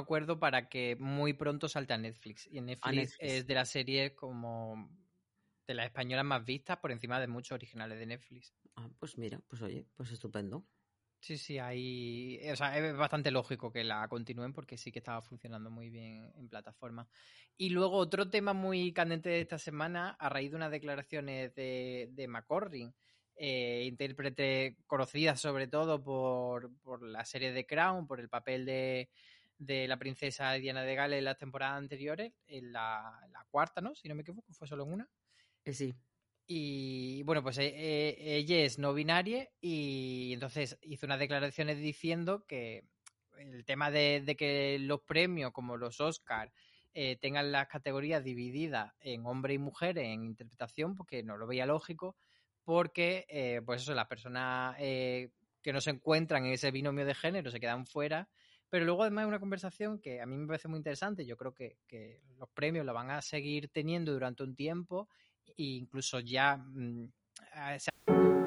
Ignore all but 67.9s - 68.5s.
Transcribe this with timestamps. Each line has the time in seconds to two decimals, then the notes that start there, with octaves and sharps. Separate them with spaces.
68.08 F#2 F#3 C#4 A4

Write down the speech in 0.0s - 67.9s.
acuerdo para que muy pronto salte a Netflix. Y en Netflix, es de las series como de las españolas más vistas por encima de muchos originales de Netflix. Ah, pues mira, pues oye, pues estupendo. Sí, sí, ahí. O sea, es bastante lógico que la continúen porque sí que estaba funcionando muy bien en plataforma. Y luego otro tema muy candente de esta semana, a raíz de unas declaraciones de, de McCorrin, eh, intérprete conocida sobre todo por, por, la serie de Crown, por el papel de, de, la princesa Diana de Gales en las temporadas anteriores, en la, la, cuarta, ¿no? Si no me equivoco, fue solo en una. Eh, sí. Y bueno, pues eh, ella es no binaria y entonces hizo unas declaraciones diciendo que el tema de, de que los premios como los Oscars eh, tengan las categorías divididas en hombre y mujer en interpretación, porque no lo veía lógico, porque eh, pues eso, las personas eh, que no se encuentran en ese binomio de género se quedan fuera. Pero luego además es una conversación que a mí me parece muy interesante. Yo creo que, que los premios lo van a seguir teniendo durante un tiempo e incluso ya mmm, se